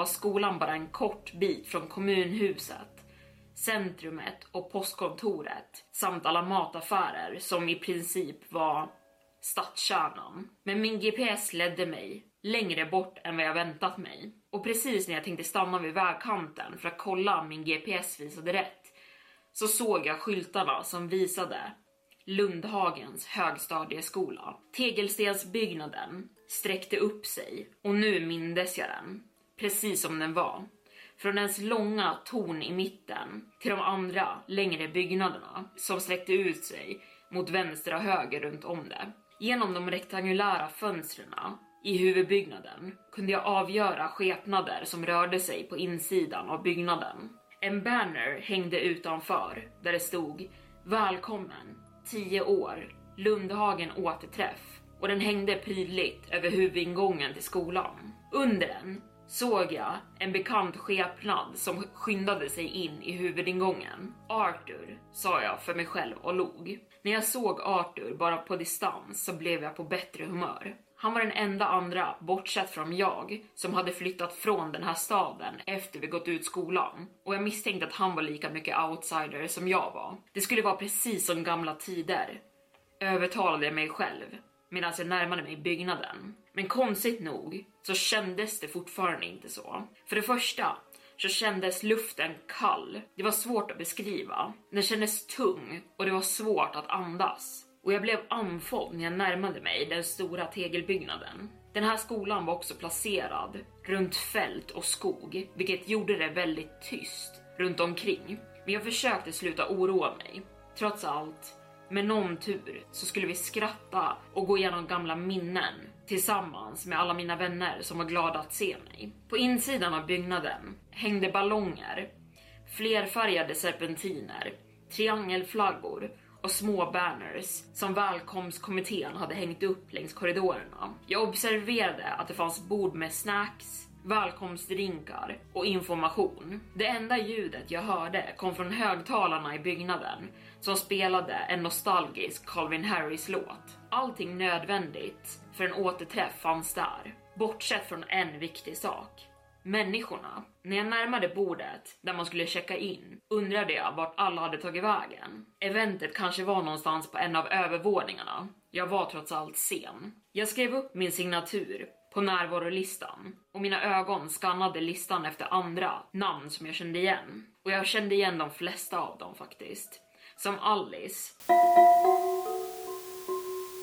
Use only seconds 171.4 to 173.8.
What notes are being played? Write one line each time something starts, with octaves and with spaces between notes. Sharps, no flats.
F4 F5
F4
F4 F5
F#4 F#5
A4
F#4
F#4